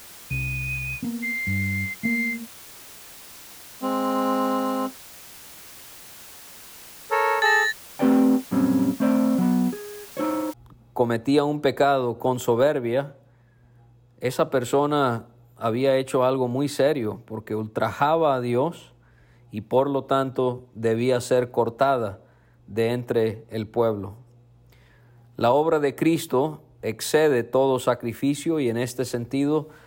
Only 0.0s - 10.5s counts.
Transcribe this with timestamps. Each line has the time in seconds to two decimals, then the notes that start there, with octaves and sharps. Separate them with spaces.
0.31 C2 D#7
1.02 A#3 B3
1.22 C7
1.47 G2
2.03 A3 A#3 C7
3.82 G#3 C4
7.11 A4 A#4 C#5
7.42 G#4 A4 A5 A6 A#6
7.99 A3 C4 G4 B4 D5 G5
8.51 F#2 A#2 G3 C4 C#4
9.00 A3 C4 C5 D5
9.38 F#3 B3
9.73 G#4
10.17 D#4 E4 C5 C#5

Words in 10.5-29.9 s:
cometía un pecado con soberbia, esa persona había hecho algo muy serio porque ultrajaba a Dios y por lo tanto debía ser cortada de entre el pueblo. La obra de Cristo excede todo sacrificio y en este sentido